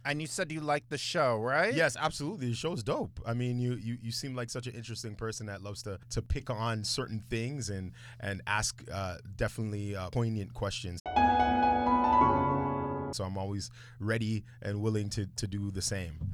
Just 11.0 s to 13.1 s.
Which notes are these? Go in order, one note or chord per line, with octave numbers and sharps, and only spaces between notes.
F#5
B3 G#5
F#5
B3
G#5
B3 B5
A5
B5
C#3 C#6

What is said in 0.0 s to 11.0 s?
And you said you like the show, right? Yes, absolutely. The show's dope. I mean, you you you seem like such an interesting person that loves to to pick on certain things and and ask uh, definitely uh, poignant questions.